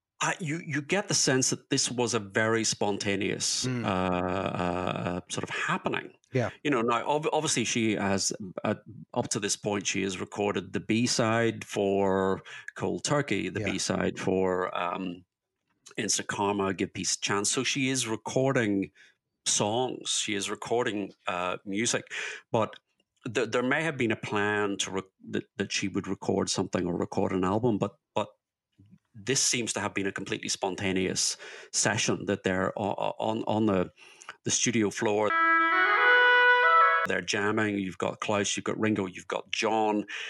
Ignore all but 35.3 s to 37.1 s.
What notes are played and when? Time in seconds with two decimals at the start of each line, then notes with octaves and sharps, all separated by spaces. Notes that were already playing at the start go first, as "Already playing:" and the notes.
Already playing: E4
35.59 E4
35.72 F#4
35.86 G#4
35.97 B4
36.63 E5
36.81 C#5